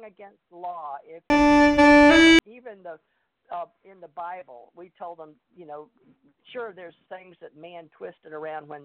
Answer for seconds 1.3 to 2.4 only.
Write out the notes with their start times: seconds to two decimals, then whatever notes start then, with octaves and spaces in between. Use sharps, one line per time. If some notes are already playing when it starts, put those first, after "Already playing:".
Already playing: D4
1.78 D4
2.10 E4